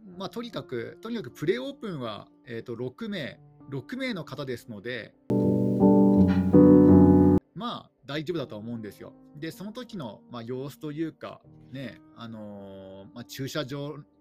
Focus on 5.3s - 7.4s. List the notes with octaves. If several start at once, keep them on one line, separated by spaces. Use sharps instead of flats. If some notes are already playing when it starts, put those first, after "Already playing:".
Already playing: B2 G3 D4 A4
B2
G3 D4 A4
F#2
D3 F#3 B3
F#2